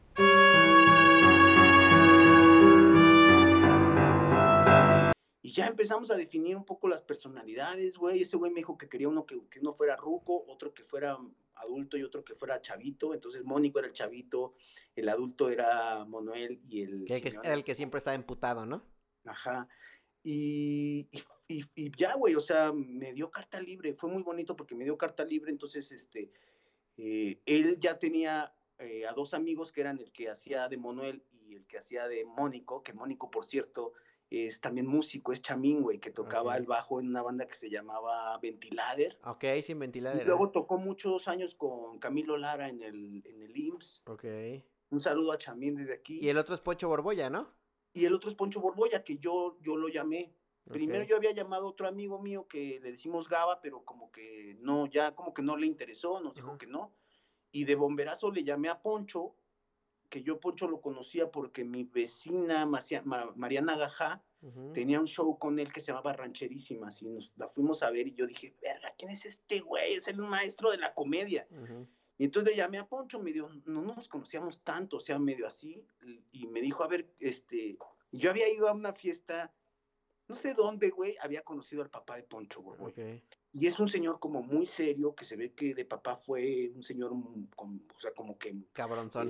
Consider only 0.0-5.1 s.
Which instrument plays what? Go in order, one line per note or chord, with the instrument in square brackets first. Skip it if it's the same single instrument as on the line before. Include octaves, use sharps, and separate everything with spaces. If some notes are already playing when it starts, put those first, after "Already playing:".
[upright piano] G3 [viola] C#5
[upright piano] E3
E3
F#2
F#2
E3
E3
G3
[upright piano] E3 [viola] D5
[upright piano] F#2
G1
G1
[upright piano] G1 [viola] E5
[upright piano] G1